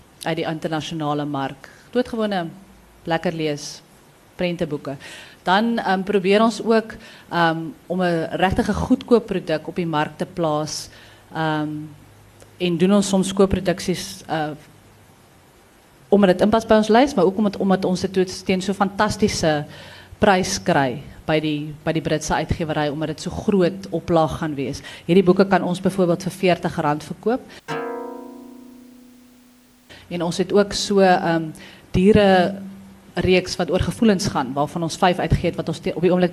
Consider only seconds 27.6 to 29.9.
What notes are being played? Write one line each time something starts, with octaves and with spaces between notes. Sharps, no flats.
B3 C#4 E4 F4 A#4 C5